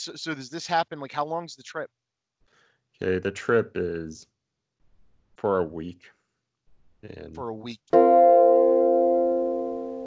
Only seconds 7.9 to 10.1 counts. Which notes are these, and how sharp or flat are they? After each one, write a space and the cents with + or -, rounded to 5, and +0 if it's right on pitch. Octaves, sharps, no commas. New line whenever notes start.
C4 +0 F4 -20 A#4 -30